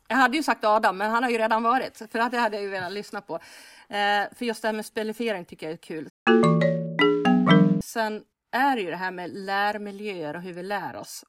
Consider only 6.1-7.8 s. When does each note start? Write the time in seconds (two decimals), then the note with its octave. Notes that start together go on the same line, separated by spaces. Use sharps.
6.27 A#3 F4 F#4 A4
6.43 E3 C#6
6.61 C#5 D5
6.99 D4 G#4
7.25 F#3 B3 G5
7.47 D#3 F3 G3 D4 A#4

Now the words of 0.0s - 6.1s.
Jag hade ju sagt Adam, men han har ju redan varit, för det hade jag ju velat lyssna på. Eh, för just det här med spelifiering tycker jag är kul.